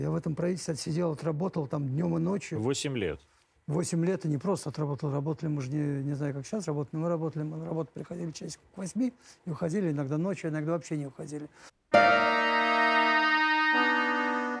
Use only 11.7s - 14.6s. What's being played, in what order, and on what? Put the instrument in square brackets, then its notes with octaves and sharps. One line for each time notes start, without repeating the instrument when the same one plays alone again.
[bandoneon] A#3 E5 A#5 [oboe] D#4 [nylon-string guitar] D5 F5
[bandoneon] B3 D4